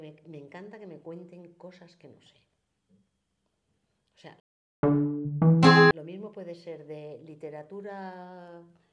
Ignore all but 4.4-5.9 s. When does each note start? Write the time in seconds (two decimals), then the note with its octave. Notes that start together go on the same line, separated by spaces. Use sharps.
4.83 D3
5.42 E3
5.63 C4 G#4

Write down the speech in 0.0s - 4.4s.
me, me encanta que me cuenten cosas que no sé. O sea,